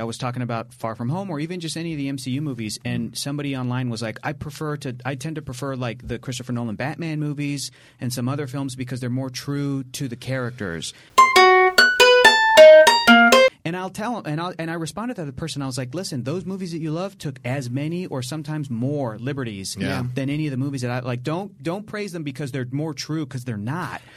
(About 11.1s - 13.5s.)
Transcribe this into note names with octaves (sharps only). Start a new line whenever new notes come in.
C6
F#4
F#6
B4
A5
D#4
A#5
A#3
C5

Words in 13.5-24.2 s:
And I'll tell them, and, I'll, and I responded to the person, I was like, listen, those movies that you love took as many or sometimes more liberties Yeah. than any of the movies that I like. Don't, don't praise them because they're more true because they're not.